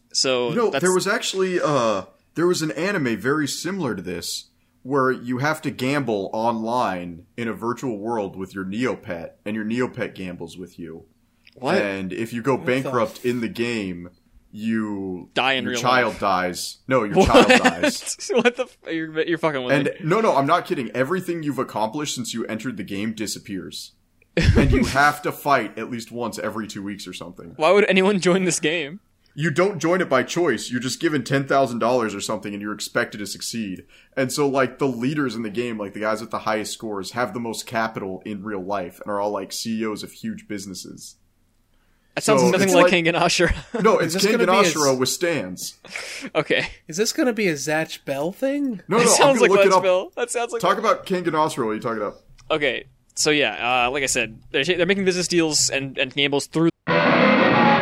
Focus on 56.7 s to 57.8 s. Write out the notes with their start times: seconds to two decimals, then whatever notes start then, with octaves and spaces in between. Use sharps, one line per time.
56.88 E2 B4 D5
57.05 F2 B3 C#4 D#4 E4
57.20 G#3 B3 C5
57.37 C#4 D#4 F#4 G4 A#4 C#5
57.51 F#2 B2 F3 A#3 G#5
57.65 E2 G3 C#5 G#5